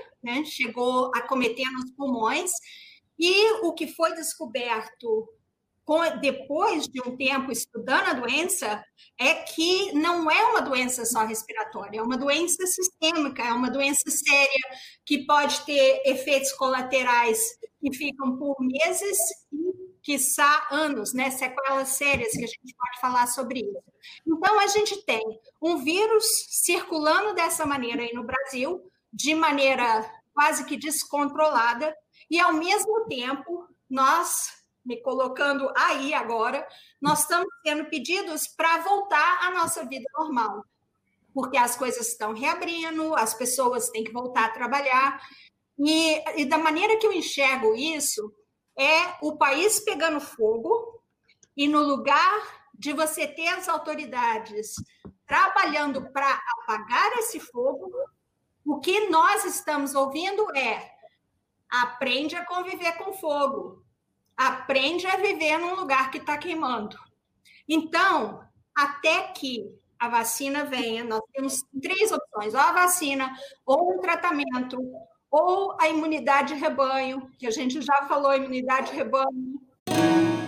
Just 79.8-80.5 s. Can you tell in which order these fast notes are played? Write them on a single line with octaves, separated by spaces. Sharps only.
F#4 D#4 E3 F#3